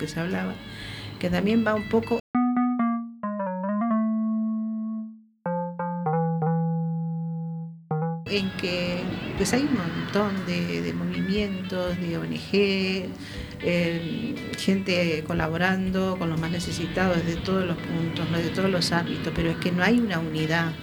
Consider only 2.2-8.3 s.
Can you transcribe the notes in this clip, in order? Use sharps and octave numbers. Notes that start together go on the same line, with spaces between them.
B3
B3
A#3
G#3
G3
F#3
G3
G#3
A#3
A3
F3
F3
D#3
E3
D#3
E3
D#3
E3